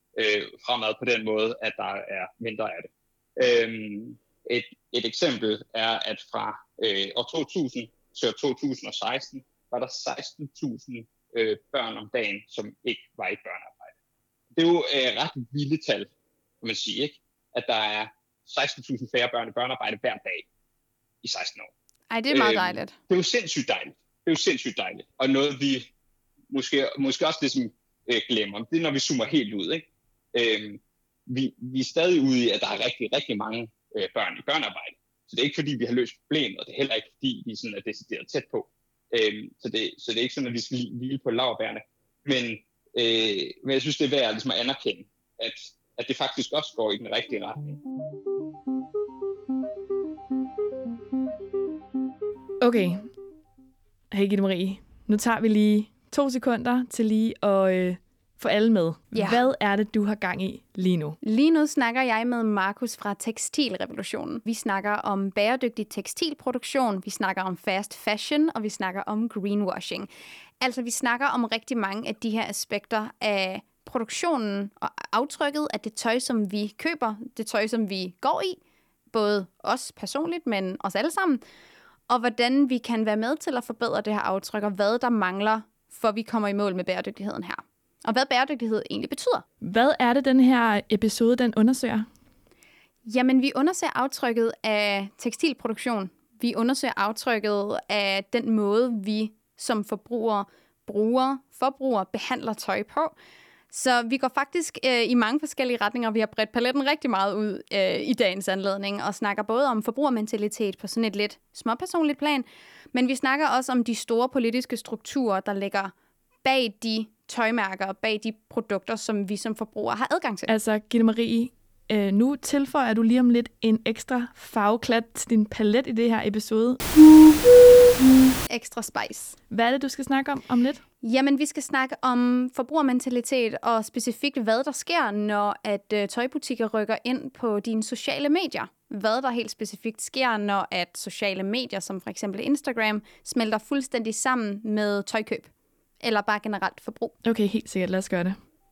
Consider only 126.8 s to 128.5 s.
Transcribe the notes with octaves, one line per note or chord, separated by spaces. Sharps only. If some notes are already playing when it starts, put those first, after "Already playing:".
D#4
B4
C4